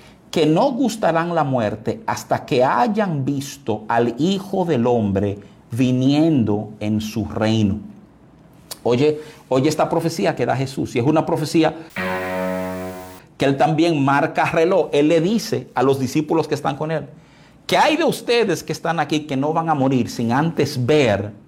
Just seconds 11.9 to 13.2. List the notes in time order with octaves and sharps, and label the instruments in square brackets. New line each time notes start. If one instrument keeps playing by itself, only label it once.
[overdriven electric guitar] F#2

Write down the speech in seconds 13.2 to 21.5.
que él también marca reloj. Él le dice a los discípulos que están con él, que hay de ustedes que están aquí que no van a morir sin antes ver,